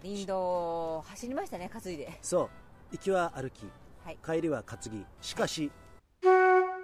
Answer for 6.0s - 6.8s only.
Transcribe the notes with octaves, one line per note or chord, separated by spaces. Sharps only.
F#4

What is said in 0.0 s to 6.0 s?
林道を走りましたね担いで。そう。行きは歩きはい。帰りは担ぎ。しかし